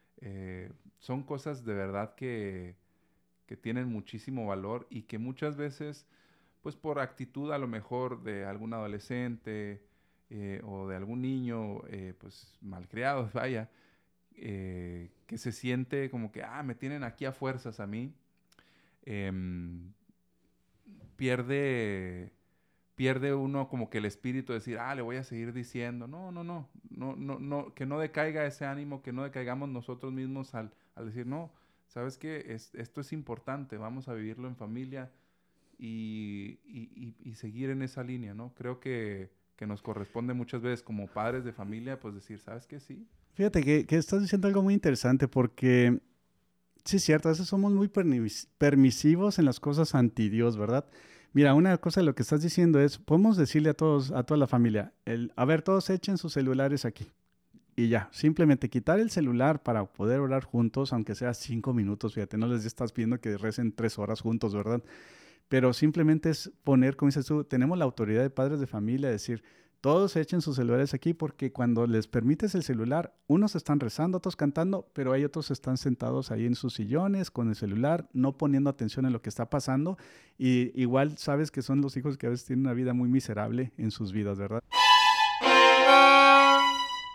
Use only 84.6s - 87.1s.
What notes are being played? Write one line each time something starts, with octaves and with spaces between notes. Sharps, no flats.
G#5 A5 B5
C4 F4 A#4
C#4 G5
B5